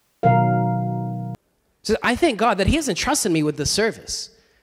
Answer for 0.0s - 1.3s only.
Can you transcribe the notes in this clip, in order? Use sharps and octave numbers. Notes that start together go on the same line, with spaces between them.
B2 D#3 F#3 A#4 F5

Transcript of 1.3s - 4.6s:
So I thank God that He has entrusted me with this service.